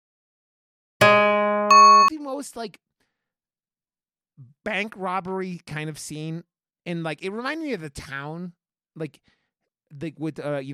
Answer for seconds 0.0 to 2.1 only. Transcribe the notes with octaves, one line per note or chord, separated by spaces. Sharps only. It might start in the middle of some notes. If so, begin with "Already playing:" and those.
G#3
C#6